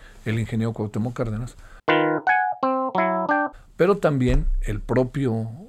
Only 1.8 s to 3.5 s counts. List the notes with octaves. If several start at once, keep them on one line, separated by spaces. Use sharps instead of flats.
D#3 F4 B4
F#5 G#5
C4
F#3 E4
D4 G5